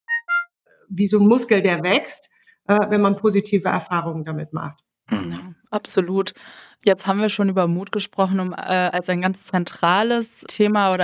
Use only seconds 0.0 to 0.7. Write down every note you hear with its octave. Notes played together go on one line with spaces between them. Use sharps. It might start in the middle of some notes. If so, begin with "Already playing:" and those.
A#5
F5